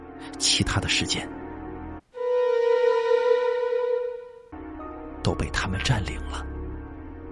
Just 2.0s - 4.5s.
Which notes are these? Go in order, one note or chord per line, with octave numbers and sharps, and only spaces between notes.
A#4 B4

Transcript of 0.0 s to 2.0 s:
其他的时间